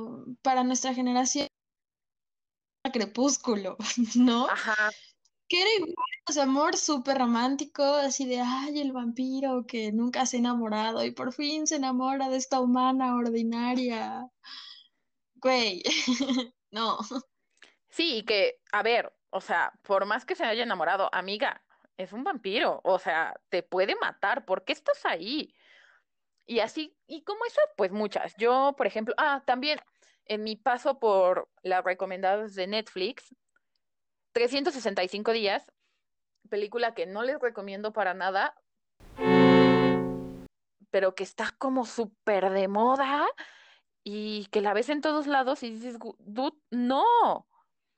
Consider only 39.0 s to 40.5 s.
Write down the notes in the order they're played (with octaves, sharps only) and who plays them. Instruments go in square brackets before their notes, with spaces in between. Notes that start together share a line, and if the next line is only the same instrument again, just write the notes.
[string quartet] C3 F#3 C4 F#4 A4